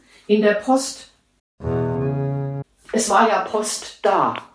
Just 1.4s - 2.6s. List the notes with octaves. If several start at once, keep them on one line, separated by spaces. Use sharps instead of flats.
E2 B2
C#3